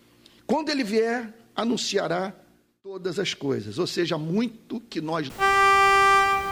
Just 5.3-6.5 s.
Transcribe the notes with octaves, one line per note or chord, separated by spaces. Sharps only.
G4